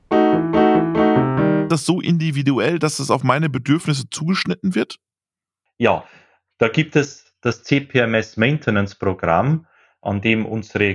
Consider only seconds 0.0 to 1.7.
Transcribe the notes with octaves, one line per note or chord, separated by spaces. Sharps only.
A3 D#4 F#4
E3
A3 D#4 F#4
E3
A3 D#4 F#4
C3
D#3 G3